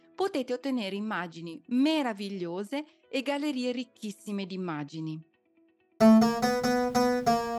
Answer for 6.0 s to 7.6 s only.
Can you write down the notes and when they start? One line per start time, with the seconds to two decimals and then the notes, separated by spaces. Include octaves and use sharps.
6.01 A3
6.22 A#3
6.43 B3
6.64 B3
6.95 B3
7.27 A#3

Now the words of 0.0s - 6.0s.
potete ottenere immagini meravigliose e gallerie ricchissime di immagini.